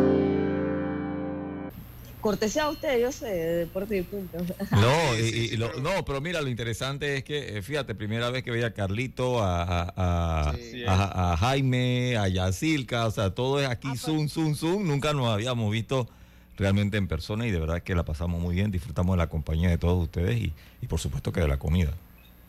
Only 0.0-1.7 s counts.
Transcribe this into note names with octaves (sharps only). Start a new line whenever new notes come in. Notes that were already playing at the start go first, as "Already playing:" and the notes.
Already playing: F2 D3 G3 C4 G4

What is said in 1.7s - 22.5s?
Cortesía a ustedes, yo sé, de deporte y punto. No, y- y lo- no, pero mira, lo interesante es que, eh, fíjate, primera vez que veía a Carlito, a, a- a- Sí. a- a Jaime, a Yacilca, o sea, todo es aquí, Ah, pues. zoom, zoom, zoom, nunca nos habíamos visto realmente en persona y de verdad que la pasamos muy bien, disfrutamos de la compañía de todos ustedes y, y por supuesto que de la comida.